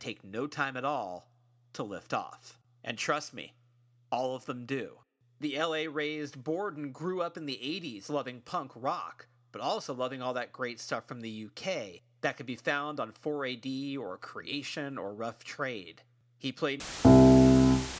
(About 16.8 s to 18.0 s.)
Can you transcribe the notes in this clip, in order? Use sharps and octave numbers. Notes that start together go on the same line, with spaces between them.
C2